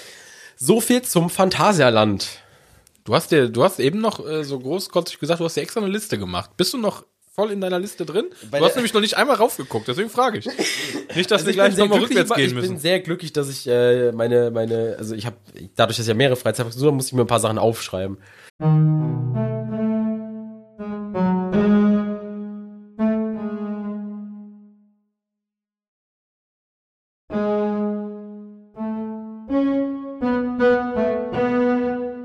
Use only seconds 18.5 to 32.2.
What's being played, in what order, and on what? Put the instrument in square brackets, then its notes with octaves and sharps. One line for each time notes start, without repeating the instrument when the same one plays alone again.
[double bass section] D#3
B2
A3
A3
G#3
F#3
G#3
A3
G#3
G#3
A3
C#4
B3
B3
A3
B3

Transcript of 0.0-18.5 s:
So viel zum Phantasialand. Du hast dir, du hast eben noch äh, so großkotzig gesagt, du hast dir extra eine Liste gemacht. Bist du noch voll in deiner Liste drin? Bei du hast nämlich noch nicht einmal raufgeguckt, deswegen frage ich. Nicht, dass Also wir ich gleich bin sehr nochmal glücklich, rückwärts gehen ich bin müssen. sehr glücklich, dass ich äh, meine, meine, also ich habe, dadurch, dass ich ja mehrere Freizeitparks besuche, muss ich mir ein paar Sachen aufschreiben.